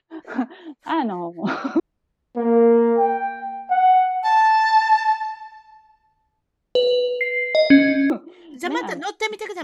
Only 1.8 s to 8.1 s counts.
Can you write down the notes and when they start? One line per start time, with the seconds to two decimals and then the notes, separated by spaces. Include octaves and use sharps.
2.37 A#3
2.98 G5
3.70 F#5
4.23 A5
6.75 B4
7.21 C7
7.55 D#5
7.70 C#4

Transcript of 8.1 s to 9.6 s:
じゃあまた乗ってみてください。